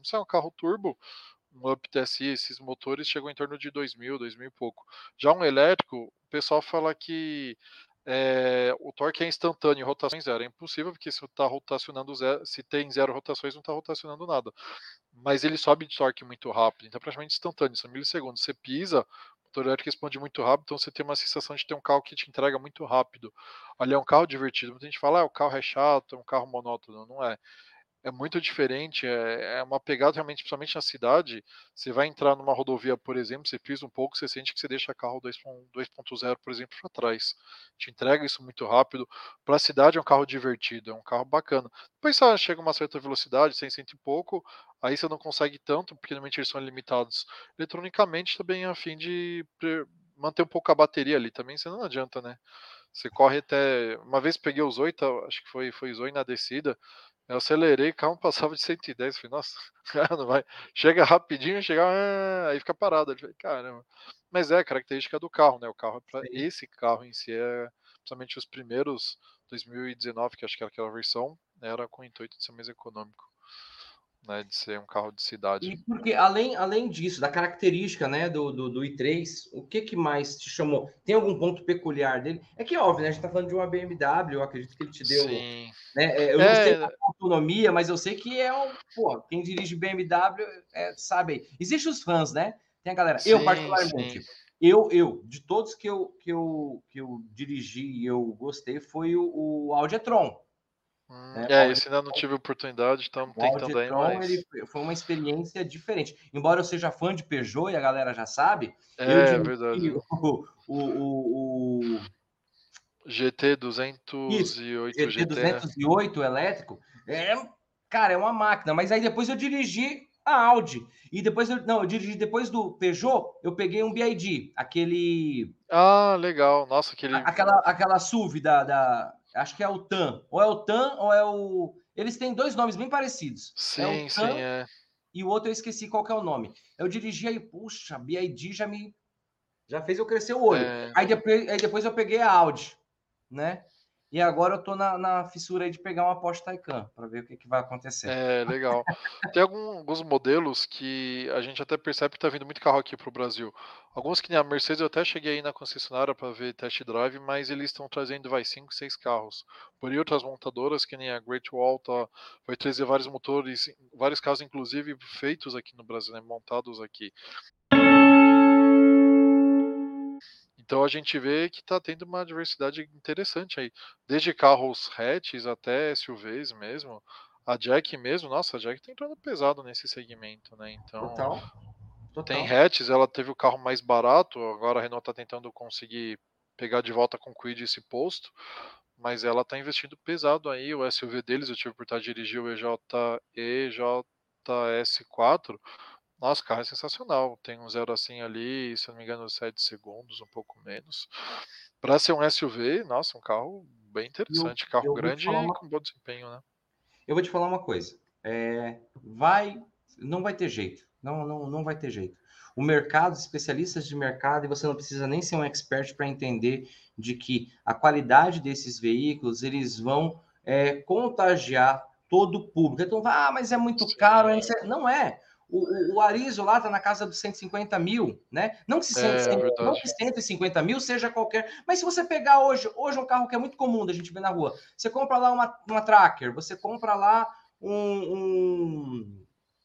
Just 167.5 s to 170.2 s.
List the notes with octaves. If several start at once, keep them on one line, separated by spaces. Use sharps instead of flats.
C#4 A4